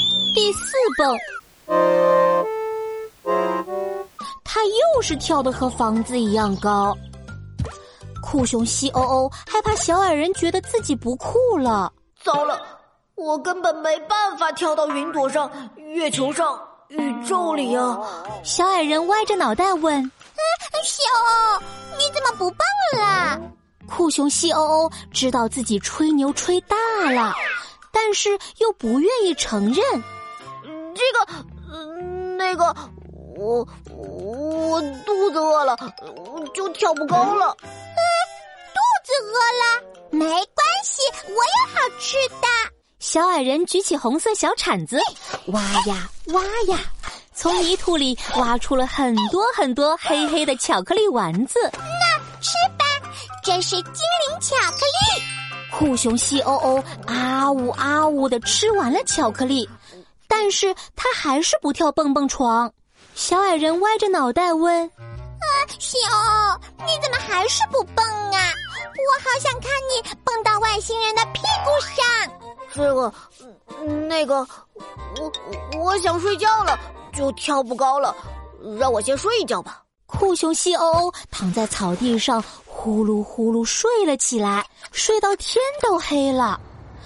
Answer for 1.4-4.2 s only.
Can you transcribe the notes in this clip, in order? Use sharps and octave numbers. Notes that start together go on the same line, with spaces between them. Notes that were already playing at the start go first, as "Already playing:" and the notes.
F3 D#4 F4 C5 D5 D#5
A4
F#3 E4 F4 G#4 C5 A#5
G3 F#4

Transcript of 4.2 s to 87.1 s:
他又是跳的和房子一样高，酷熊西欧欧害怕小矮人觉得自己不酷了。糟了，我根本没办法跳到云朵上、月球上、宇宙里啊！小矮人歪着脑袋问：“西欧欧，你怎么不蹦了？”熊西欧欧知道自己吹牛吹大了，但是又不愿意承认。这个，那个。我我肚子饿了，就跳不高了。肚子饿了没关系，我有好吃的。小矮人举起红色小铲子，挖呀挖呀，从泥土里挖出了很多很多黑黑的巧克力丸子。这是精灵巧克力。酷熊西欧欧啊呜啊呜的吃完了巧克力，但是他还是不跳蹦蹦床。小矮人歪着脑袋问：“啊，西欧，你怎么还是不蹦啊？我好想看你蹦到外星人的屁股上。”这个，那个，我我想睡觉了，就跳不高了，让我先睡一觉吧。酷熊西欧欧躺在草地上，呼噜呼噜睡了起来，睡到天都黑了。